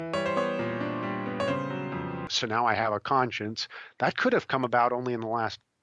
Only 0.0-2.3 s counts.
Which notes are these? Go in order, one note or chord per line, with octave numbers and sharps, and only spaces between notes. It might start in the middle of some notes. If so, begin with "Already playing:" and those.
Already playing: E3
G3 C#5
C5
B3 C#5
A#2
D4
G3
B3
C#5
C#3 C5
F#3
F2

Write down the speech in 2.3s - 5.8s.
So now I have a conscience. That could have come about only in the last